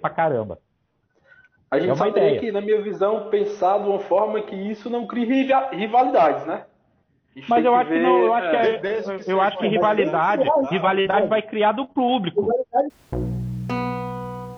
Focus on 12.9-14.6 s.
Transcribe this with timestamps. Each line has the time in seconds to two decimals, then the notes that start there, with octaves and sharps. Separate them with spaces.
13.12 B1
13.69 B3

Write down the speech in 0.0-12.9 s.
para caramba. A gente é sabe ideia. que, na minha visão, pensar de uma forma que isso não crie rivalidades, né? Mas eu acho que não, eu acho que, é, eu acho que rivalidade, rivalidade vai criar do público.